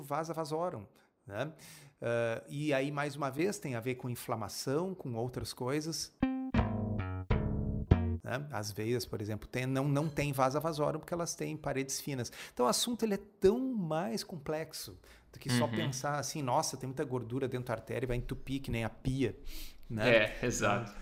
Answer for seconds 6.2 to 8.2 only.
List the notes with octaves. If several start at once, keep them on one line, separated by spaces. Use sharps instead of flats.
C4
F#1 D#2 G#2 A#3
F#2
D#1 C#2 G#2
F2 A#3